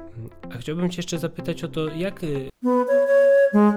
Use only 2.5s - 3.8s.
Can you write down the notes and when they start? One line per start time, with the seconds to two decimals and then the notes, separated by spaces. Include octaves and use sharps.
2.63 B3
2.88 C#5
3.07 C#5
3.53 G#3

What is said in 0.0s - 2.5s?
A chciałbym Cię jeszcze zapytać o to, jak,